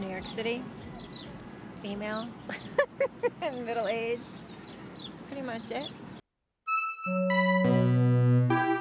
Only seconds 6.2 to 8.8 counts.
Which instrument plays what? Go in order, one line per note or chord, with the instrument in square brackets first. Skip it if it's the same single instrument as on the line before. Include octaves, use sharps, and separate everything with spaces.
[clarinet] E6
F#3
[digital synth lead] B5
B2
[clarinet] E4 [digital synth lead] G4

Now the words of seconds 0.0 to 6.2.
New York City. Female. and middle aged. That's pretty much it.